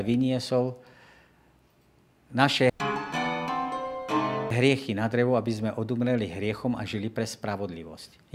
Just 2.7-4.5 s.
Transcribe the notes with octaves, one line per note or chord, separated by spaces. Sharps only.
C#3 G3 G#3
A5
E2 B3 D5 F#5
C4
C5
G#2 C3 A3 D#4 A5